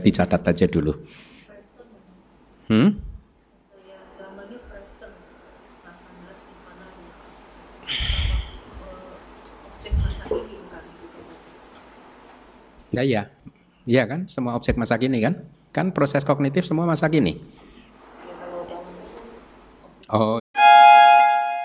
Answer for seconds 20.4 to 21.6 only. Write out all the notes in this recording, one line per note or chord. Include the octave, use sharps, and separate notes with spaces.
F5 G#5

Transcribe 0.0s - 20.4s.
dicatat aja dulu. Hmm? Ya iya. Iya kan? Semua objek masa kini kan? Kan proses kognitif semua masa kini. Oh